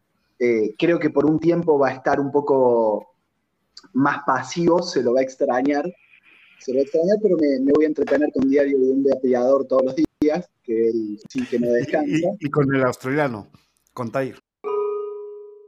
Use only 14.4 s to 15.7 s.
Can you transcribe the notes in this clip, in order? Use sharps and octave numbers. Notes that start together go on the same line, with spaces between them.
G#4 A4 B5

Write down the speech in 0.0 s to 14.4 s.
Eh, creo que por un tiempo va a estar un poco más pasivo, se lo va a extrañar. Se lo va a extrañar, pero me, voy a entretener con Diario de un apiador todos los días, que él sí que no descansa. Y, con el australiano, con Tair.